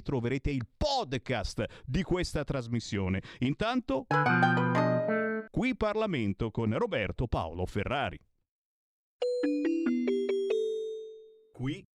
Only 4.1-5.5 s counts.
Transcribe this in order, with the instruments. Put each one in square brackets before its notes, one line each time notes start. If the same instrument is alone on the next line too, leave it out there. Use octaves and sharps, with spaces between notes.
[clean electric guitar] D3 [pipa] B4 G#5
[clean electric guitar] B2 F3 [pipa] F#5
[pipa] G5
B4
G#3 D4 D#5
[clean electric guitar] A3